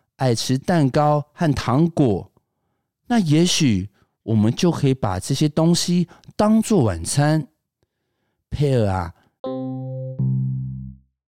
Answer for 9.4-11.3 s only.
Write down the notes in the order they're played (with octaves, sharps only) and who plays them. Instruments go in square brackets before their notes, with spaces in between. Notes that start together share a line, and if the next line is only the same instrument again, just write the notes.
[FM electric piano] C3 C4
C2